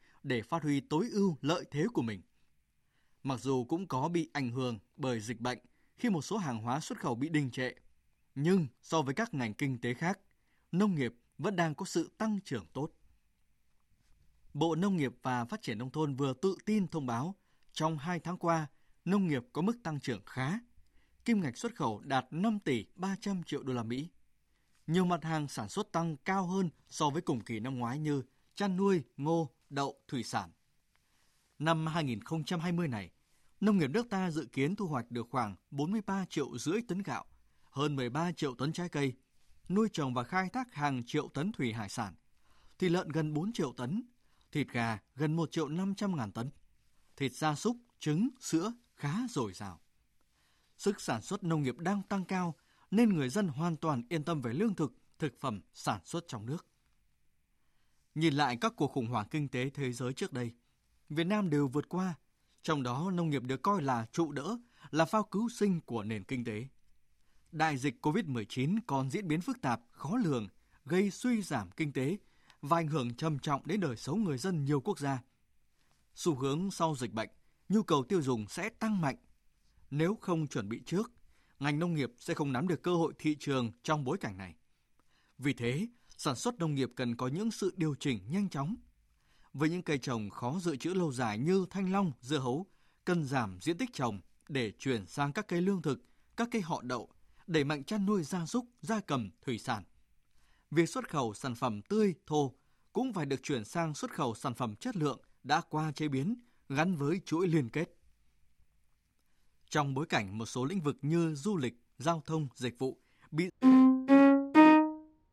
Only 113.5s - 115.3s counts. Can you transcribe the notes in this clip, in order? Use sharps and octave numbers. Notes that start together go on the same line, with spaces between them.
C4
C#4
D#4